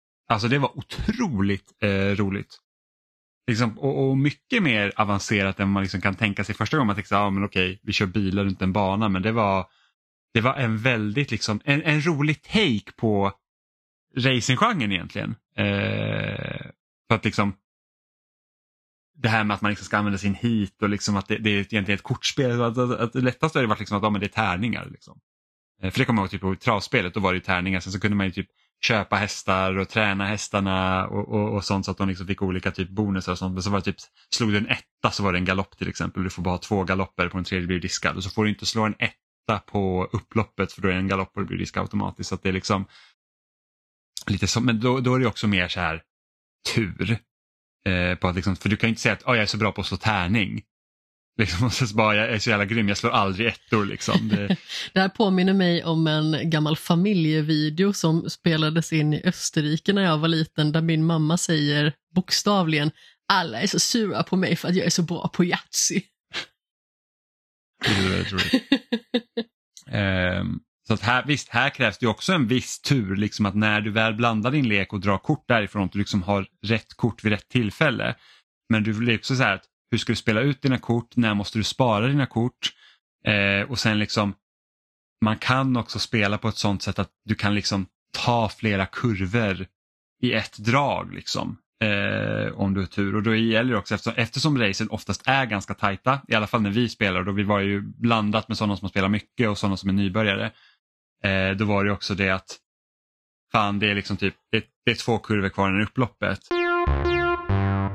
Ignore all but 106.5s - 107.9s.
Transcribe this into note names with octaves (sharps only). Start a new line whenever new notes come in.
F4
C#2
F4
G2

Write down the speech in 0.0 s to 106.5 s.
alltså det var otroligt eh, roligt. Liksom, och, och, mycket mer avancerat än man liksom kan tänka sig första gången man tänkte, ja men okej, vi kör bilar runt en bana, men det var, det var en väldigt, liksom, en, en rolig take på racinggenren egentligen. Eh, för att liksom, det här med att man liksom ska använda sin hit och liksom att det, det är egentligen ett kortspel. Att, att, att det lättaste har varit liksom att ja, men det är tärningar. Liksom. Eh, för det kommer jag ihåg typ, på travspelet, då var det ju tärningar. Sen så kunde man ju typ köpa hästar och träna hästarna och, och, och sånt så att de liksom fick olika typ bonusar och sånt. Men så var det typ, slog du en etta så var det en galopp till exempel. Du får bara ha två galopper på en tredje blir diskad. Och så får du inte slå en etta på upploppet för då är det en galopp och det blir risk automatiskt. Så att det är liksom lite så, men då, då är det också mer så här tur. Eh, på att liksom, för du kan ju inte säga att oh, jag är så bra på att slå tärning. Liksom, och så bara, jag är så jävla grym, jag slår aldrig ettor. Liksom. Det... det här påminner mig om en gammal familjevideo som spelades in i Österrike när jag var liten där min mamma säger bokstavligen alla är så sura på mig för att jag är så bra på Yatzy. Det är väldigt roligt. um, så att här, visst, här krävs det också en viss tur, liksom att när du väl blandar din lek och drar kort därifrån, att du liksom har rätt kort vid rätt tillfälle. Men du blir också så här att hur ska du spela ut dina kort, när måste du spara dina kort? Eh, och sen liksom, man kan också spela på ett sånt sätt att du kan liksom ta flera kurvor i ett drag. liksom. Eh, om du har tur. Och då gäller det också eftersom, eftersom racen oftast är ganska tajta, i alla fall när vi spelar, då vi var ju blandat med sådana som spelar mycket och sådana som är nybörjare. Eh, då var det också det att fan det är liksom typ det, det är två kurvor kvar i upploppet.